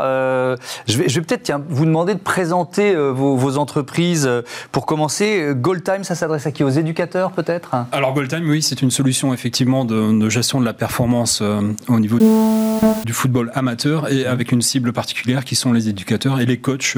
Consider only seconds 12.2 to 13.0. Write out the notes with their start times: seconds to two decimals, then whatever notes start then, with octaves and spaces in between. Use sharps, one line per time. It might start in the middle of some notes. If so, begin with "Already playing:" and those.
Already playing: A3
12.83 A3